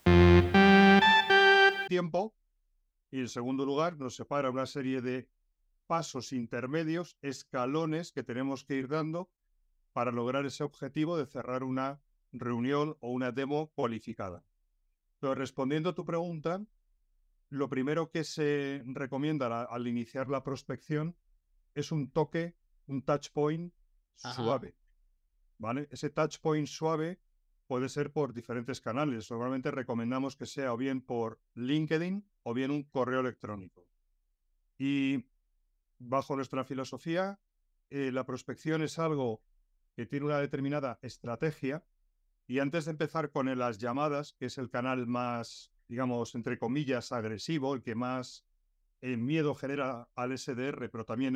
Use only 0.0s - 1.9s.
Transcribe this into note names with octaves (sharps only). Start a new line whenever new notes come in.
F2
G3
A5
G4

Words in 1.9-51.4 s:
tiempo y en segundo lugar nos separa una serie de pasos intermedios, escalones que tenemos que ir dando para lograr ese objetivo de cerrar una reunión o una demo cualificada. Pero respondiendo a tu pregunta, lo primero que se recomienda al iniciar la prospección es un toque, un touch point Ajá. suave. ¿Vale? Ese touch point suave puede ser por diferentes canales. Normalmente recomendamos que sea o bien por LinkedIn o bien un correo electrónico. Y bajo nuestra filosofía, eh, la prospección es algo que tiene una determinada estrategia. Y antes de empezar con las llamadas, que es el canal más, digamos, entre comillas, agresivo, el que más eh, miedo genera al SDR, pero también